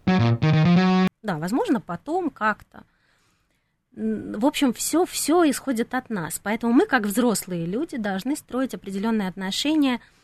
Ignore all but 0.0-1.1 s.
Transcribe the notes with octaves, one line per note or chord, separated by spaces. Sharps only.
F#3
A#2
D#3
D#3
F3
F#3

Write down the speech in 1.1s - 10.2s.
Да, возможно, потом как-то. В общем, все, все исходит от нас. Поэтому мы, как взрослые люди, должны строить определенные отношения,